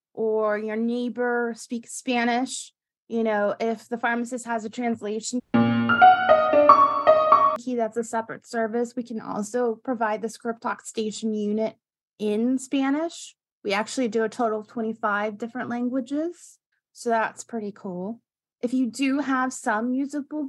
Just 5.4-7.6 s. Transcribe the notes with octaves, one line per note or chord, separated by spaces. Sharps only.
A#2
F6
F#5
D#5
D4
C#6
D#5
C#6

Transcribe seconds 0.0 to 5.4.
or your neighbor speaks Spanish, you know, if the pharmacist has a translation